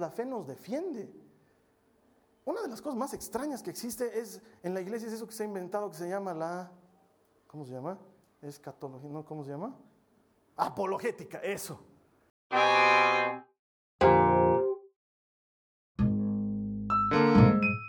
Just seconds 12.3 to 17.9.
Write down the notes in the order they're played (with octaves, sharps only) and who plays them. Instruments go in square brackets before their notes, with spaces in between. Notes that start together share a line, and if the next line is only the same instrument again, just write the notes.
[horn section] B2 C4 [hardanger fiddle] G4 G#5
[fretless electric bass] F2 D3 [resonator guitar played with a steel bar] A#2 [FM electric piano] G4 C5
[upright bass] G#1
[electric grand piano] E6
D3 A#3
[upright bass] G#2 G3
[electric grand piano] D#7